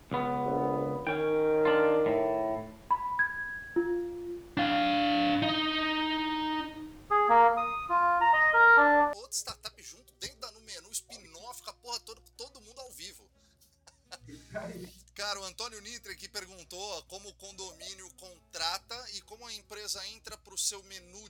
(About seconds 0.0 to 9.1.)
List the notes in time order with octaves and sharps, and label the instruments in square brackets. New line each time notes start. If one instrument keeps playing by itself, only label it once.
[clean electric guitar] C#2 B3
[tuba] A#1
[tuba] D#3 [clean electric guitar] C#4 G5
[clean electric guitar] D4 F4
A2
[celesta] B5
G#6
F4
[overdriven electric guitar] D4 F5
D#4
[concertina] G#4
A#3
D#6
F4
A#5
D#5
A#4
D4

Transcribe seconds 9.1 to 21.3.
outro startup junto, dentro da no menu, spin-off, com a porra toda, todo mundo ao vivo. Cara, o Antônio Nitre aqui perguntou como o condomínio contrata e como a empresa entra para o seu menu